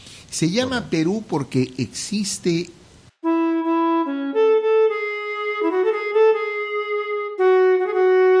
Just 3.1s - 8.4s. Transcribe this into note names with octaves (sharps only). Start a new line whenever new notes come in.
E4
E4
C#4
A4
A4
G#4
E4
F#4
A4
G#4
A4
G#4
F#4
F#4
G#4
F#4